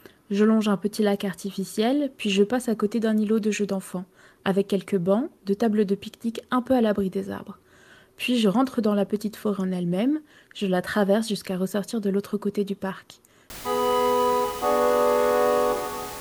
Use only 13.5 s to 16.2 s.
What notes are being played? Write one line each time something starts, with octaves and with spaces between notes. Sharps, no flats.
B3 G#4 B5
B3 D4 F#4 G#4